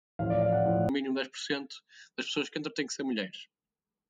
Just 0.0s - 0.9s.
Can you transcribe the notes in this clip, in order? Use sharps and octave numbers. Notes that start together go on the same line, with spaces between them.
A1 A2 F3 F5
D5
F5
F#5
A2 F3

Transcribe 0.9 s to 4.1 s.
mínimo 10% das pessoas que entram têm que ser mulheres.